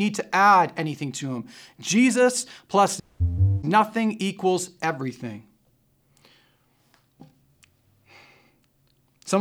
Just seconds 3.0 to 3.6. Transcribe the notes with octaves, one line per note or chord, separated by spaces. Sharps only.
F2
G2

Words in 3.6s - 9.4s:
nothing equals everything. Some